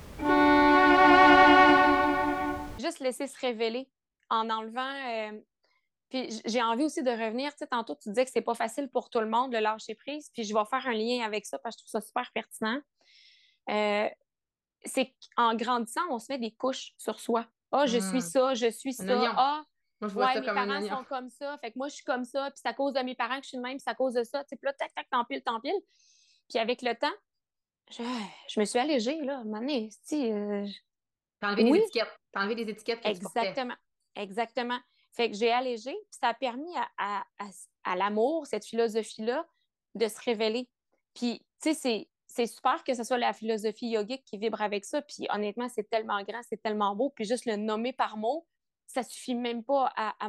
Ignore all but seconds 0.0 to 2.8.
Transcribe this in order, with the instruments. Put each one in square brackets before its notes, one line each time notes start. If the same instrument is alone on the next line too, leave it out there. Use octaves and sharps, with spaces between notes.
[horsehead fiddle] D4 F#4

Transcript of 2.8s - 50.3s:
juste laissé se révéler en enlevant. Euh, puis j'ai envie aussi de revenir. Tu sais, tantôt, tu disais que c'est pas facile pour tout le monde, le lâcher prise. Puis je vais faire un lien avec ça parce que je trouve ça super pertinent. Euh, c'est qu'en grandissant, on se met des couches sur soi. Ah, oh, je suis hmm. ça, je suis ça. Ah, moi, je vois ouais, mes parents sont comme ça. Fait que moi, je suis comme ça. Puis c'est à cause de mes parents que je suis de même. Puis c'est à cause de ça. Tu sais, puis là, tac, tac, t'empiles, t'empiles. Puis avec le temps, je, je me suis allégée, là. Mané, tu euh... T'as enlevé des étiquettes. T'as enlevé des étiquettes que Exactement. Exactement. Fait que j'ai allégé. Puis ça a permis à, à, à, à l'amour, cette philosophie-là, de se révéler. Puis, tu sais, c'est c'est super que ce soit la philosophie yogique qui vibre avec ça. Puis honnêtement, c'est tellement grand, c'est tellement beau. Puis juste le nommer par mot, ça suffit même pas à,